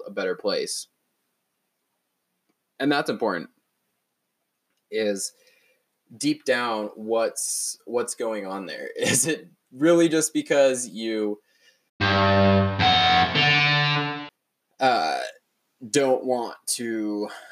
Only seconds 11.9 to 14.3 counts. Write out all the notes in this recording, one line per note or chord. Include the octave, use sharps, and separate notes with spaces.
G2
F2 F#5
D3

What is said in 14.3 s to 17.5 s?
uh, don't want to